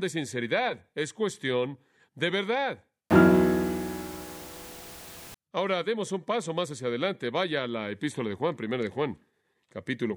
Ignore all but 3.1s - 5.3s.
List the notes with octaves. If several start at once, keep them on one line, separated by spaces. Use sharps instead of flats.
B1 E2 F#3 E4 F6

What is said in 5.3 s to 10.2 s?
Ahora demos un paso más hacia adelante. Vaya a la epístola de Juan, primera de Juan, capítulo